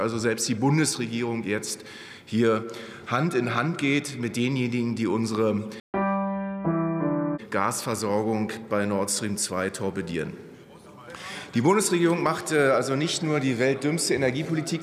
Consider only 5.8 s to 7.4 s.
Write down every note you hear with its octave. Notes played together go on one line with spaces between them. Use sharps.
G3 G4
E3 E4
D3 D4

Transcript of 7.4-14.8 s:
Gasversorgung bei Nord Stream 2 torpedieren. Die Bundesregierung macht äh, also nicht nur die weltdümmste Energiepolitik,